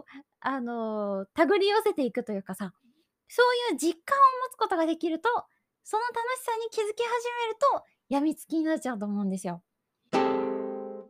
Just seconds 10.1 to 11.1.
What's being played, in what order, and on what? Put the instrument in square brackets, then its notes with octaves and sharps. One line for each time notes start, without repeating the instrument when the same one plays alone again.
[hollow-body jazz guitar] G#3 C4 G4 A4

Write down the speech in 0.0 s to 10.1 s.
あの、手繰り寄せていくというかさ、そういう実感を持つことができると、その楽しさに気づき始めると、病みつきになっちゃうと思うんですよ。